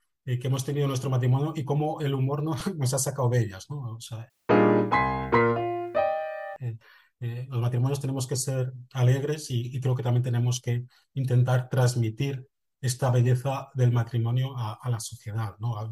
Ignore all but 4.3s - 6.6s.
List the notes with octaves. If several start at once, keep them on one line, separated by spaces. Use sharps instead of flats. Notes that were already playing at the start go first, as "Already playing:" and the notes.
A#2 G3 D4 D#4 F4 G#4
C2 G#5 C6 B6
A#2 A#4 C6 B6
F4
D5 D#5 G5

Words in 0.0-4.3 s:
eh, que hemos tenido en nuestro matrimonio y cómo el humor no, nos ha sacado de ellas.